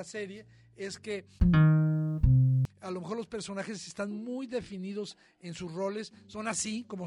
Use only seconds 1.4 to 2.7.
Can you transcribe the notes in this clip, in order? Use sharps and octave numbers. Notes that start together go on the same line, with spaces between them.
F3
D#3
C3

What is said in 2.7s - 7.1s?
a lo mejor los personajes están muy definidos en sus roles, son así como